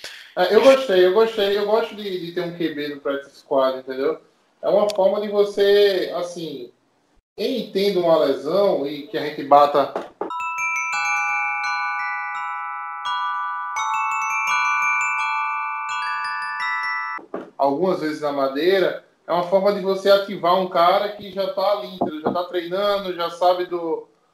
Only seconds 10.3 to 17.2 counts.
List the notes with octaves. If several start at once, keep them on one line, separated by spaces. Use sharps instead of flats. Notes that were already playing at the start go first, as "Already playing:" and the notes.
Already playing: B5 E6
E7
D7
C#7
G#5 D6 F#6 E7
D7
C#7
D7
B5 D6 F#6 C#7
B6
B5 E6
B5 D6 F#6
A5 C#6 E6 C#7
E7
E7
C#7
D7
B5 D6 F#6 D7
C#7
D7
E7
A5 D6 F#6
B5 D6 F#6 E7
G#6
A6
A6
A6
B5 E6 B6
B6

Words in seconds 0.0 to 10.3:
É, eu gostei, eu gostei. Eu gosto de, de ter um QB no practice squad, entendeu? É uma forma de você, assim, em tendo uma lesão e que a gente bata